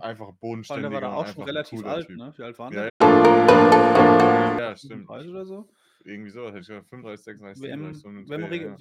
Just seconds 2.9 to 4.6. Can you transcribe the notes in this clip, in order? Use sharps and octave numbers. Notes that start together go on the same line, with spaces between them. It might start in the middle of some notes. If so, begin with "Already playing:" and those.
A2 F3 A#3 D4 F4 A4
A#4
A2 F3 A#3 D4 F4 B4
A4
A2 F3 A#3 D4 F4 F#4
F#4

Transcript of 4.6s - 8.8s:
Ja, stimmt. oder so? Irgendwie so, hätte ich gesagt, 35, 36, WM, 37, so WM, ja.